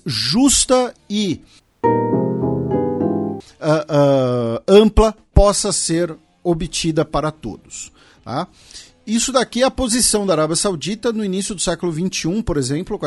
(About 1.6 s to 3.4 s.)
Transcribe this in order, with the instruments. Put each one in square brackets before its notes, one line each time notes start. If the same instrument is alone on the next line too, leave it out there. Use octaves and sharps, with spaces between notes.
[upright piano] A#2 G3 B3 D#4 [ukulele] A#4
[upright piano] C3 F3 G#3
E2 C3 E3 G#3
[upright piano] G2 D#3 G3 B3 [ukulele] G#4
[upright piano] G#2 E3 G#3 C#4 F4 [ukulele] G4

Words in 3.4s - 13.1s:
uh, uh, ampla possa ser obtida para todos. Tá? Isso daqui é a posição da Arábia Saudita no início do século XXI, por exemplo, com